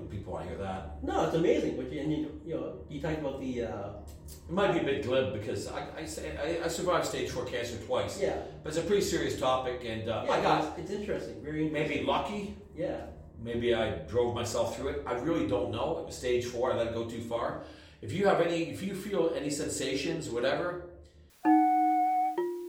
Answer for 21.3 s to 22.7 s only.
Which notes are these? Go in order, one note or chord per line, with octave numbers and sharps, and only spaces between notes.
D#4 F#5
F4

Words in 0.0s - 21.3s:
People want to hear that. No, it's amazing. But you, and you, you know, you talked about the uh, It might be a bit glib because I, I say I, I survived stage four cancer twice. yeah. But it's a pretty serious topic, and uh, yeah I got it's, it's interesting. Very interesting. maybe lucky. Yeah. Maybe I drove myself through it. I really don't know. It was stage four. I let it go too far. If you have any, if you feel any sensations, whatever,